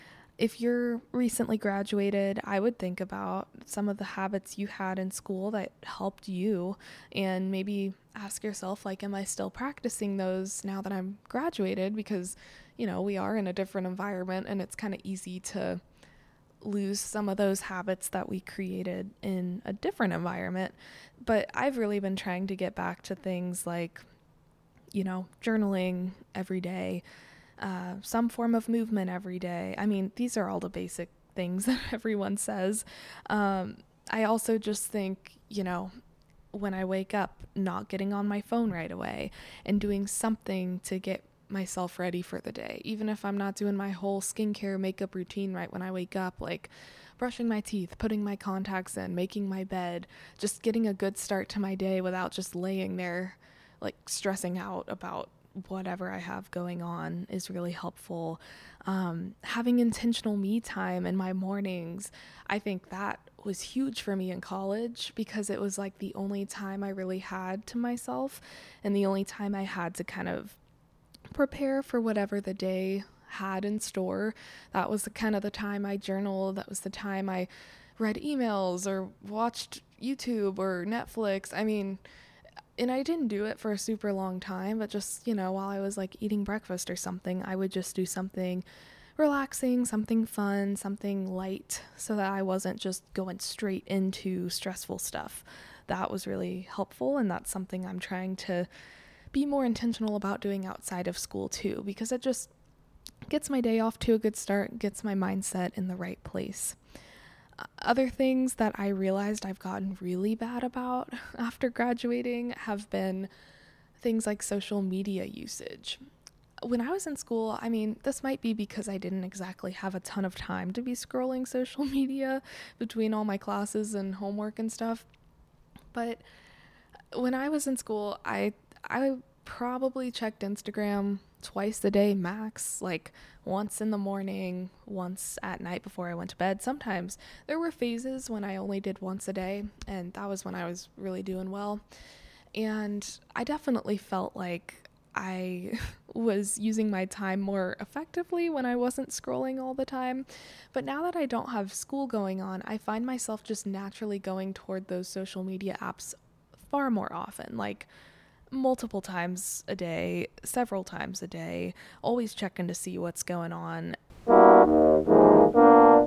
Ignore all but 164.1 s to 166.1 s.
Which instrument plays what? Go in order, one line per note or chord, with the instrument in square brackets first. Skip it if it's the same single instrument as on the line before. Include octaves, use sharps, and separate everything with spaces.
[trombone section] G3 A#3 B3 D4 E4 F#4
D#2
D#2 G#2 E3 F3 G#3 A#3
A#2 A#3 B3 D4